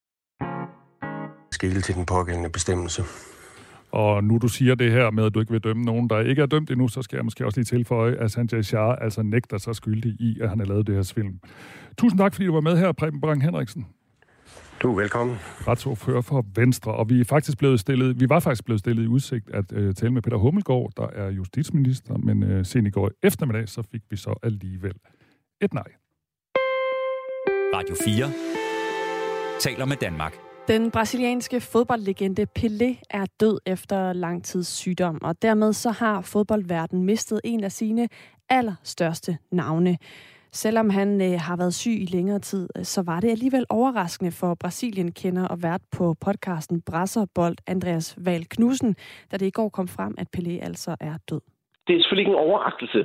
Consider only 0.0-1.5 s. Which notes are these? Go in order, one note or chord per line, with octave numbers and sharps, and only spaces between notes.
C#3 F3 A#3 C#4
D#3 G#3 C#4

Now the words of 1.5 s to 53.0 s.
skille til den pågældende bestemmelse. Og nu du siger det her med, at du ikke vil dømme nogen, der ikke er dømt endnu, så skal jeg måske også lige tilføje, at Sanjay Shah altså nægter sig skyldig i, at han har lavet det her film. Tusind tak, fordi du var med her, Preben Brang Henriksen. Du er velkommen. Retsordfører for Venstre, og vi er faktisk blevet stillet, vi var faktisk blevet stillet i udsigt at uh, tale med Peter Hummelgaard, der er justitsminister, men uh, sen i går eftermiddag, så fik vi så alligevel et nej. Radio 4 taler med Danmark. Den brasilianske fodboldlegende Pelé er død efter lang tids sygdom, og dermed så har fodboldverdenen mistet en af sine allerstørste navne. Selvom han øh, har været syg i længere tid, øh, så var det alligevel overraskende for Brasilien kender og vært på podcasten Brasserbold Andreas Val Knudsen, da det i går kom frem, at Pelé altså er død. Det er selvfølgelig ikke en overraskelse,